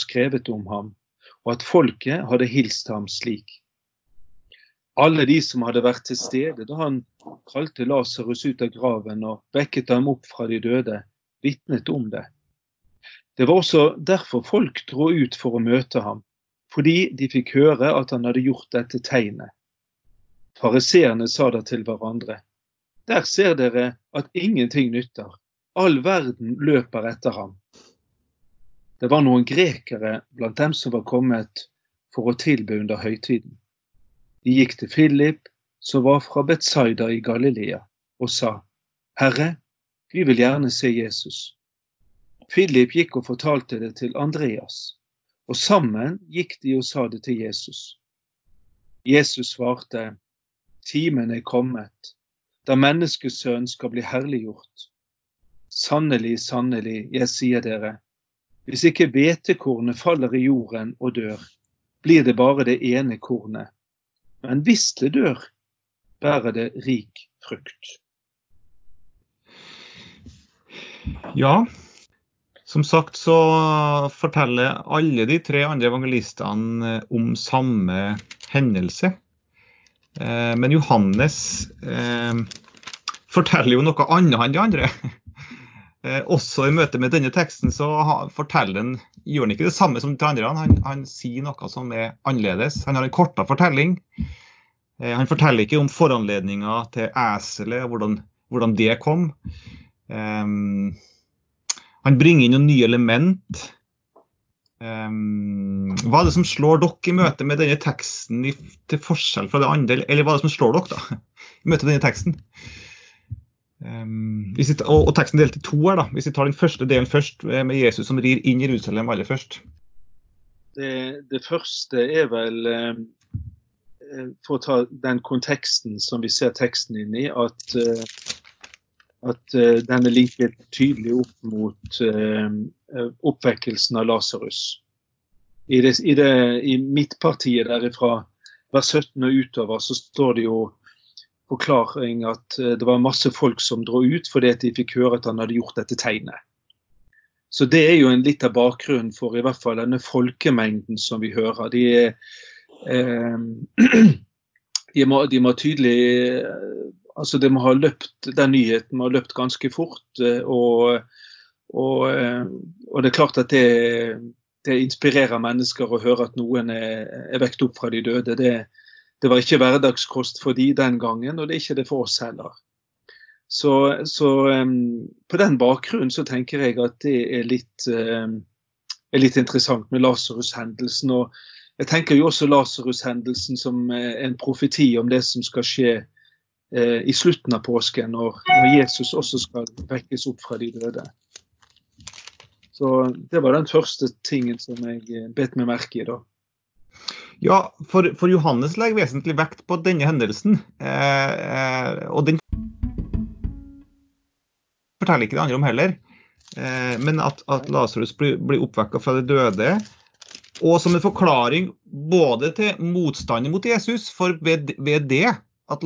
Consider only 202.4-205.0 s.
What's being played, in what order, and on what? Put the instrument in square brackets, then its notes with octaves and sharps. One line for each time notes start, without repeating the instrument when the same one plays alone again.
[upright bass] A3
B3
C#4
A3
C#4